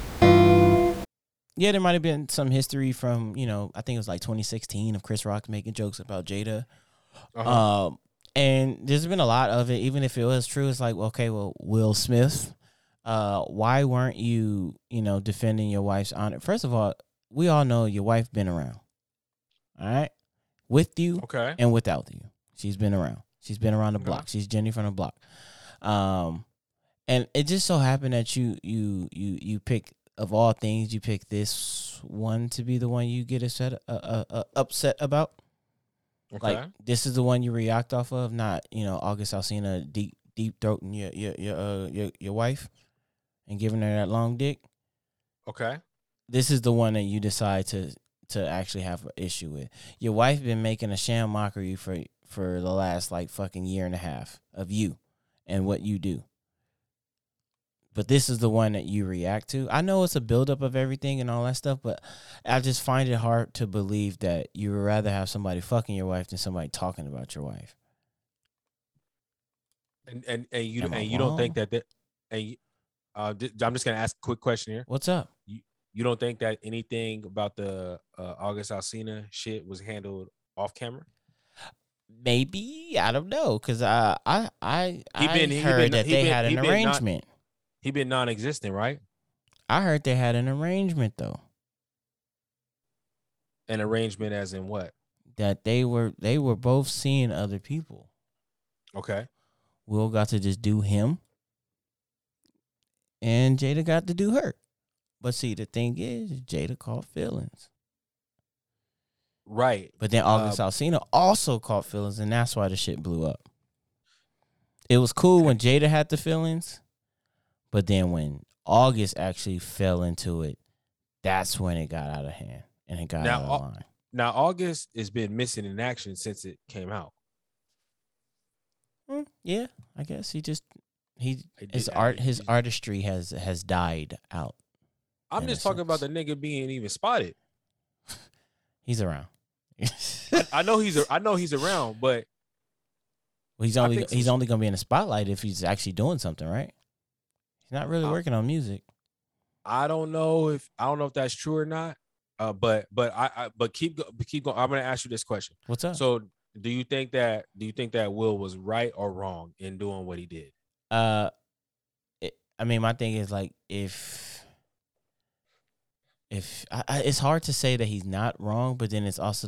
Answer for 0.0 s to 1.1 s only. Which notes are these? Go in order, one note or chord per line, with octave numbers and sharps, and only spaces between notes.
G2 E3 F4